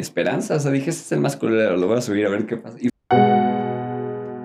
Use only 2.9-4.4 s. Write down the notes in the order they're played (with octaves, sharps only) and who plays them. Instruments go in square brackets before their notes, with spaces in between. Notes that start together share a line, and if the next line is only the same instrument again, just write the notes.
[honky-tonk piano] B2 G#3 F#5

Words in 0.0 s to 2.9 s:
esperanza. O sea, dije, este es el más culero, lo voy a subir a ver qué pasa. Y